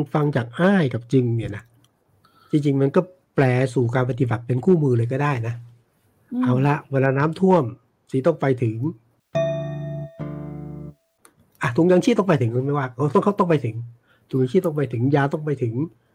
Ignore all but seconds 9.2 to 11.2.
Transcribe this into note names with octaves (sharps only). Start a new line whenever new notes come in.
D2 D3 F3 E5
D2 D3 F3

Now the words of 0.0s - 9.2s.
ฟังจากอ้ายกับจึงเนี่ยนะจริง ๆ มันก็แปลสู่การปฏิบัติเป็นคู่มือเลยก็ได้นะมเอาละเวลาน้ำท่วมสีต้องไปถึง